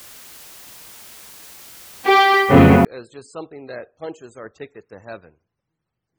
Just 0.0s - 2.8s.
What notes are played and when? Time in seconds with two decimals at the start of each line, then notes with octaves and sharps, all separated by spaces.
2.06 G4
2.50 F2 C#3 F#3 A3 B3